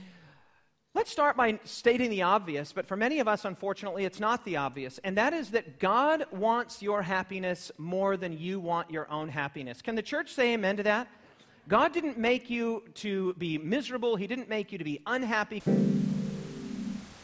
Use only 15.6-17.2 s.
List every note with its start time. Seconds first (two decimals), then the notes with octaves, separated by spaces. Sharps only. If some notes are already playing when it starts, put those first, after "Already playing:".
15.66 D3 E3 G3 A3 A#3 C4